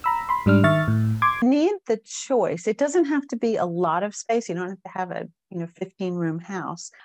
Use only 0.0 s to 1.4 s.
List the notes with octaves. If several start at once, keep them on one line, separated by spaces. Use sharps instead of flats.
A#5 B5 E6
B5 C6
G#2 G3 D4 F6
D#3 E5 C#6 F6 A6
A2
C6 D6 G#6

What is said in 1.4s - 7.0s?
need the choice. It doesn't have to be a lot of space. You don't have to have a, you know, 15 room house,